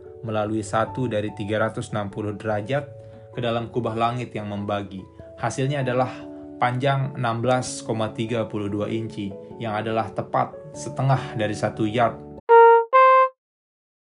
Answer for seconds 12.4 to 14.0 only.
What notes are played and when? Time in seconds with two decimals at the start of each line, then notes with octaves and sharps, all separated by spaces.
12.49 A#4
12.93 C5